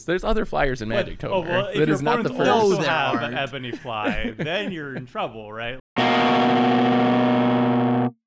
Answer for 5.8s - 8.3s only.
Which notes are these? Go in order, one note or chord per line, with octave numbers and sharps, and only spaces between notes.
B2 A#3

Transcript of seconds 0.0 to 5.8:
There's other flyers in Magic Toker. oh well, if that your not the first. also No, there have ebony fly, then you're in trouble, right?